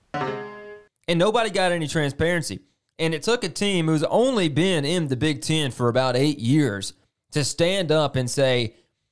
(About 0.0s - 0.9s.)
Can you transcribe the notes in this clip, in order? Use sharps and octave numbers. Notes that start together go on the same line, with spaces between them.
D3
C3
G#3